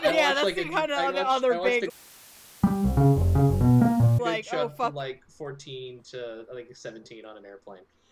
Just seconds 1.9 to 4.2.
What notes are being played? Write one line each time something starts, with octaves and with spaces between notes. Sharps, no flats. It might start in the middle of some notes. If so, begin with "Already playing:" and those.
G3
C2
C#3
F1
C#3
F#1
B2
A#3
A#2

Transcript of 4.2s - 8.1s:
like, oh, fuck. from like 14 to I think 17 on an airplane.